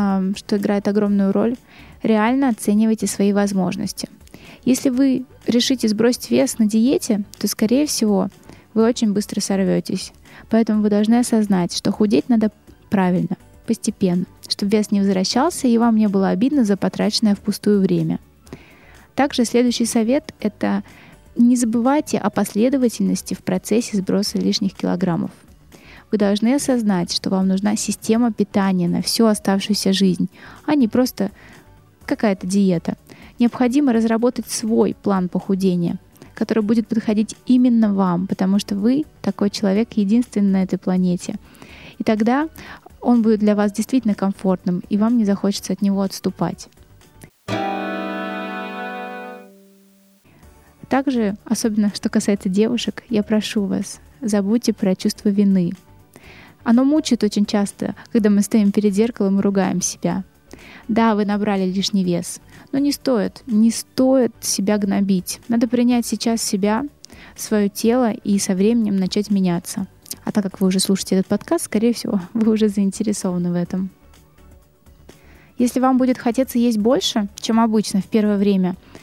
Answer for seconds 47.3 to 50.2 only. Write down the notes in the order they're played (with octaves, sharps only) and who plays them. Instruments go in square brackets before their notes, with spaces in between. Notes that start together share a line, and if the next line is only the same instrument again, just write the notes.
[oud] G3 D#4 E4 [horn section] A3 B3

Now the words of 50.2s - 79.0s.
Также, особенно что касается девушек, я прошу вас, забудьте про чувство вины. Оно мучает очень часто, когда мы стоим перед зеркалом и ругаем себя. Да, вы набрали лишний вес, но не стоит, не стоит себя гнобить. Надо принять сейчас себя, свое тело и со временем начать меняться. А так как вы уже слушаете этот подкаст, скорее всего, вы уже заинтересованы в этом. Если вам будет хотеться есть больше, чем обычно в первое время,